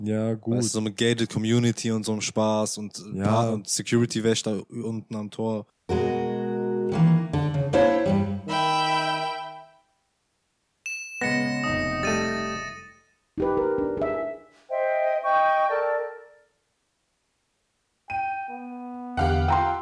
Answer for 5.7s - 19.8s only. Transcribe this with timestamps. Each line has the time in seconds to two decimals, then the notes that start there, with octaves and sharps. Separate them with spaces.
5.89 B2 G#3 F#4 A#4
6.92 D#3 E3 A#3
7.33 D3
7.54 C#3
7.73 A#3 D4 E4 C5 C#5 E5
8.06 G2 D#3 G3
8.48 D#3 E5 G5 B5
10.86 E7
11.21 C#3 G#3 B3 A#6 C#7
11.64 F1 D#4 D#6
12.03 G3 A3 A6 D#7
13.38 D#4 G4 B4
13.57 A#4
13.78 D4
13.97 G#4 E5
14.70 C5 D#5 E5 G5
15.24 D#5 G5 C#6 G6
15.69 A4 A#4 D5 A5
18.10 G5 D#7
18.49 B3
19.17 E2 D3 G4 F5 F#5
19.48 F4 G5 A#5 C6 E6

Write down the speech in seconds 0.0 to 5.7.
ja, gut. Weißt so mit gated Community und so einem Spaß und, Ja. ja. und Security Wächter unten am Tor.